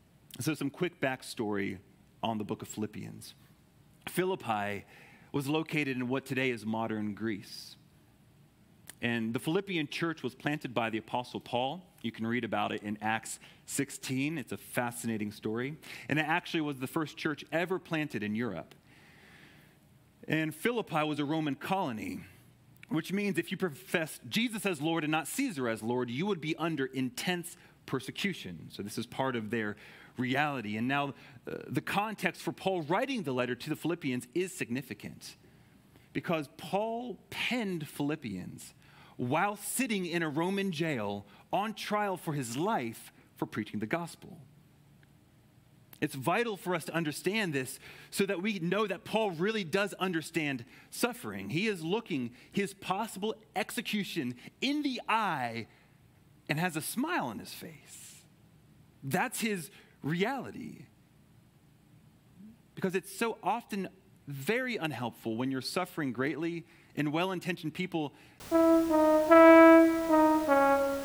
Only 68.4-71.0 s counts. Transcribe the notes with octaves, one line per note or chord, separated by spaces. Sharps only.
E4
D#4
E4
D#4
C#4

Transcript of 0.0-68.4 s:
So some quick backstory on the book of Philippians. Philippi was located in what today is modern Greece. And the Philippian church was planted by the Apostle Paul. You can read about it in Acts 16. It's a fascinating story. And it actually was the first church ever planted in Europe. And Philippi was a Roman colony, which means if you profess Jesus as Lord and not Caesar as Lord, you would be under intense persecution. So this is part of their reality. And now uh, the context for Paul writing the letter to the Philippians is significant because Paul penned Philippians while sitting in a Roman jail on trial for his life for preaching the gospel. It's vital for us to understand this so that we know that Paul really does understand suffering. He is looking his possible execution in the eye and has a smile on his face. That's his reality. Because it's so often very unhelpful when you're suffering greatly and well intentioned people